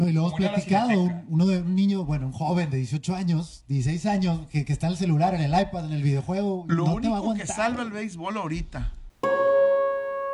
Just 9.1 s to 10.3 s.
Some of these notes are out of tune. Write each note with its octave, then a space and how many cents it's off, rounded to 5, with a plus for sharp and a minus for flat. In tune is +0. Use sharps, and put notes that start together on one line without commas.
C#5 -10